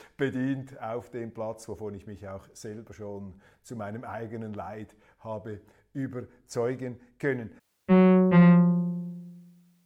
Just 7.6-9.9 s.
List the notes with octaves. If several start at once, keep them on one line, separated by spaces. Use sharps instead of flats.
F#3
F3